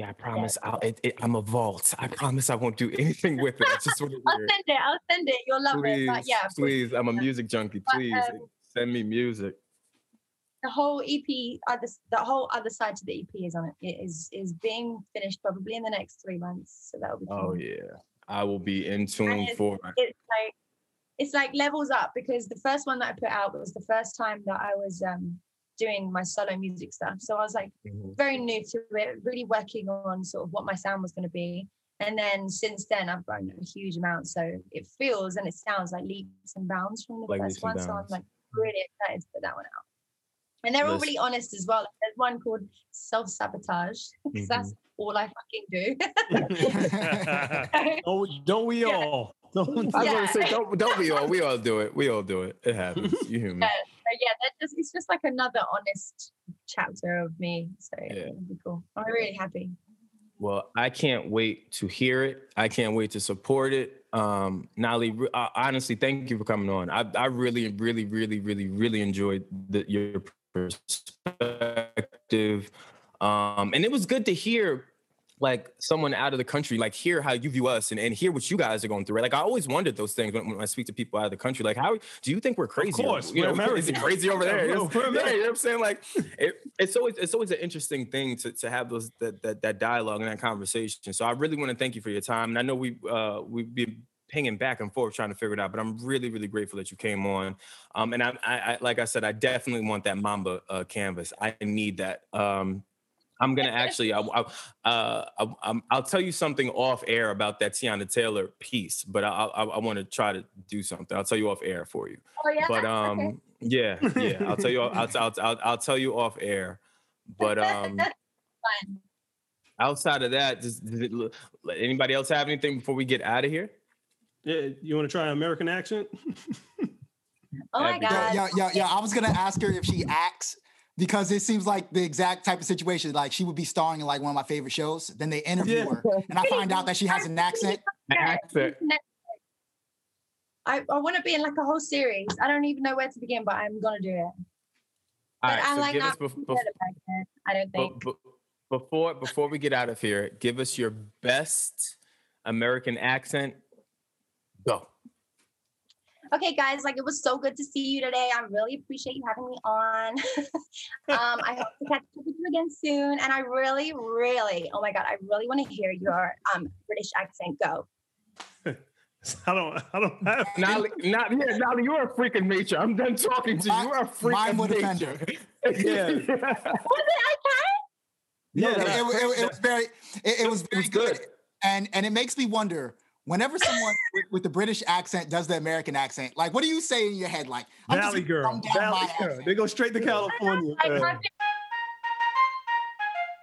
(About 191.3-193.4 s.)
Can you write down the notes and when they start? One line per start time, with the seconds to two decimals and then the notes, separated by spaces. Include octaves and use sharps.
191.40 G#5
191.71 A#5
192.04 A#5
192.20 A#5
192.35 C6
192.67 A#5
192.99 G#5
193.15 F5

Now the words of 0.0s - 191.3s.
I promise. I'll. It, it, I'm a vault. I promise I won't do anything with it. I just want to I'll send it. I'll send it. You'll love Please, it. But yeah, please. I'm a music junkie. But, Please um, send me music. the whole EP, other the whole other side to the EP is on it. It is is being finished probably in the next three months. So that'll be. Oh yeah, I will be in tune it's- for. it's like it's like levels up because the first one that I put out was the first time that I was um doing my solo music stuff. So I was like Mhm. very new to it, really working on sort of what my sound was going to be. And then since then, I've grown a huge amount. So it feels and it sounds like leaps and bounds from the Like first and one. So I'm like really excited to put that one out. And they're all really honest as well. There's one called Self Sabotage because that's Mm-hmm. all I fucking do. don't, don't we Yeah. all? Don't, I was gonna say, don't, don't we all? We all do it. We all do it. It happens. You human. Yeah. So yeah, that just it's just like another honest chapter of me. So Yeah. be cool. I'm really happy. Well, I can't wait to hear it. I can't wait to support it. Um, NAHLI, re- uh, honestly, thank you for coming on. I, I really, really, really, really, really enjoyed the, your perspective. Um, and it was good to hear like someone out of the country, like hear how you view us and, and hear what you guys are going through. Right? Like I always wondered those things when, when I speak to people out of the country. Like, how do you think we're crazy? Of course, you know, is it crazy over there? Yeah, yeah, you know what I'm saying? Like, it, it's always it's always an interesting thing to, to have those that, that that dialogue and that conversation. So I really want to thank you for your time. And I know we uh we've been pinging back and forth trying to figure it out, but I'm really really grateful that you came on. Um, and I, I, I like I said, I definitely want that Mamba uh, canvas. I need that. Um, I'm gonna actually, I, I, uh, I, I'm- I'll tell you something off air about that Teyana Taylor piece, but I, I, I want to try to do something. I'll tell you off air for you. Oh yeah. But um, Okay. yeah, yeah, I'll tell you. I'll, I'll, I'll, I'll tell you off air. But um, outside of that, does, does it, look- anybody else have anything before we get out of here? yeah, you want to try an American accent? Oh my god. Yeah, yeah, yo, yo, I was gonna ask her if she acts because it seems like the exact type of situation. Like she would be starring in like one of my favorite shows. Then they interview Yeah. her, and I find out that she has an accent. An Accent. I, I want to be in like a whole series. I don't even know where to begin, but I'm gonna do it. All But right, I so like give us not bef- bef- better. I don't But, think. but before before we get out of here, give us your best American accent. Go. Okay, guys, like it was so good to see you today. I really appreciate you having me on. um, I hope to catch up with you again soon. And I really, really, oh my god, I really want to hear your um British accent go. I don't. I don't have. NAHLI, not yeah, NAHLI, you're a freaking nature. I'm done talking to you. You're a freaking mine would nature. Yeah. Was it okay? Yeah, It, it- it- it was very, it, it was very was good. good. and and it makes me wonder. Whenever someone with, with the British accent does the American accent, like what do you say in your head? Like I'm Valley gonna girl. Valley girl. They go straight to California. Like, I've, man. been,